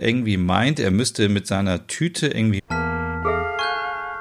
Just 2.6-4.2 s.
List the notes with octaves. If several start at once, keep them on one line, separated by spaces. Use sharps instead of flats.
E2 A#3 A5 F6 B6
G#4 A4 E5 F5
G#5 C#6 F#6 G6